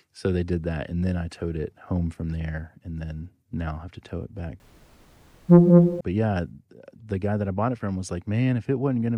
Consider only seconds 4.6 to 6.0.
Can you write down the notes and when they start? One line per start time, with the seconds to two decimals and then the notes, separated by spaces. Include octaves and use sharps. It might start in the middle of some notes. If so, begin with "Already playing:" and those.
5.49 F3
5.66 F#3
5.70 F3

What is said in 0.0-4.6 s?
So they did that, and then I towed it home from there, and then now I'll have to tow it back.